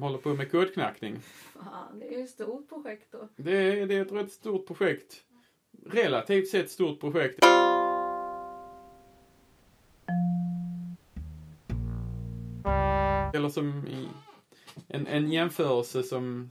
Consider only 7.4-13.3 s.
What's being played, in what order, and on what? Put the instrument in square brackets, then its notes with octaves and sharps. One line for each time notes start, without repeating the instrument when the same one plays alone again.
[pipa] G3 C4 F4
[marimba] F3
[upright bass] D#2
A#1 A#3
[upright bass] G1 C#2 [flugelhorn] G3